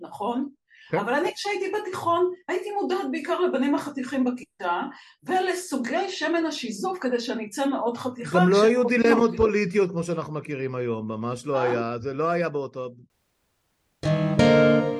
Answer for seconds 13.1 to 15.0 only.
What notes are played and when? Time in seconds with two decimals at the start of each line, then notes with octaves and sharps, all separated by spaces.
14.03 G2 D#3 E3
14.39 D3 A#3 A#4 C5 D#5